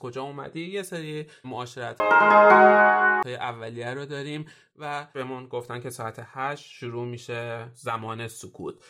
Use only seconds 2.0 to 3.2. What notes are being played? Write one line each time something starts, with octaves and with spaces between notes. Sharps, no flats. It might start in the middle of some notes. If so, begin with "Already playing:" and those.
Already playing: D#4 G#4 C5
A#4
G#3
G#4
G#3 F#4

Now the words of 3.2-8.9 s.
های اولیه رو داریم. و بهمون گفتن که ساعت 8 شروع میشه زمان سکوت.